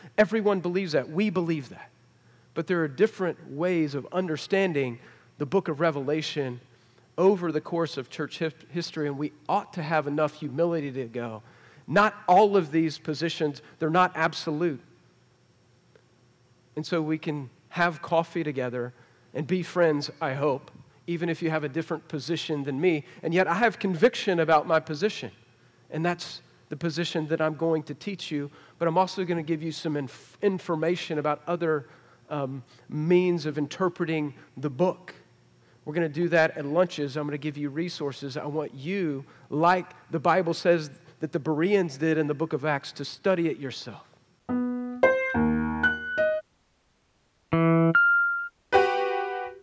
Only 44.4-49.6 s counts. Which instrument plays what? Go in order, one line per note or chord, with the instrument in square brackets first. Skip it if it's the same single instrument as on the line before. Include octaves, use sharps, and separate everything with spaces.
[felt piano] B3
C5
D#2
F#6
D#5
[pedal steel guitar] E3
F6
[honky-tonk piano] F#4 G4 B4